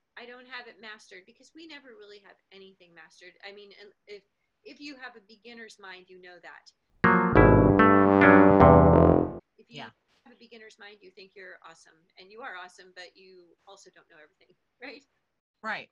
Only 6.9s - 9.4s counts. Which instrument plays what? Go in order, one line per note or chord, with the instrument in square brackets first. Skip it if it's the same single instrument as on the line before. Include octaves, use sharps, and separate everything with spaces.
[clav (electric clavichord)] F3 F#3 A#3
[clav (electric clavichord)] G#1 B2 E4 [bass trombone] G2
[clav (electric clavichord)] A3
F#3 C#4 D4
E2 C3
[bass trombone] F1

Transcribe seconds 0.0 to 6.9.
I don't have it mastered because we never really have anything mastered. I mean, if if you have a beginner's mind, you know that.